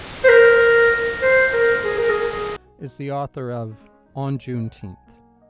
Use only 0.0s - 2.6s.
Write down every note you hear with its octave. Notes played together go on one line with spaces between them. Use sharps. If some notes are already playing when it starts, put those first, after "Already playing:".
C5
A#4
C5
A#4
G#4
A#4
G#4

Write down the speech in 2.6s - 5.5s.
is the author of On Juneteenth.